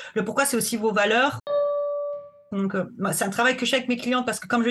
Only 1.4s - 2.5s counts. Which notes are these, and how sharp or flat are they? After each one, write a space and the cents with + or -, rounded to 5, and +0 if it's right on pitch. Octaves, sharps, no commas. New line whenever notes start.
D5 -25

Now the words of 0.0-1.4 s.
Le pourquoi, c'est aussi vos valeurs.